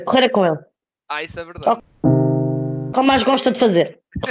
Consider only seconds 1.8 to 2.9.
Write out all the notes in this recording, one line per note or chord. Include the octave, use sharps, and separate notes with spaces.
C3 D#3